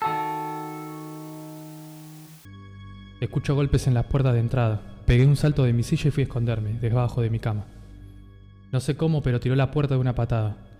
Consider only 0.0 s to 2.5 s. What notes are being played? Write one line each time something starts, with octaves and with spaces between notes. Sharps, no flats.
D#3 F#4 A4